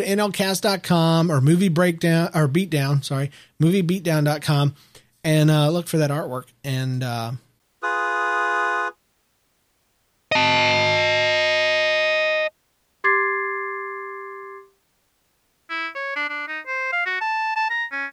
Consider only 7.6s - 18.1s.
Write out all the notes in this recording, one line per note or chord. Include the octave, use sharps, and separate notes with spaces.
F4 G#4 B4 D#6
D#5 A5
G4 C6 D6 G#6 A6 C7
E4
C#5
D4
D4
D#4
C5
F5
F#4
A5
A5
A#5
C#4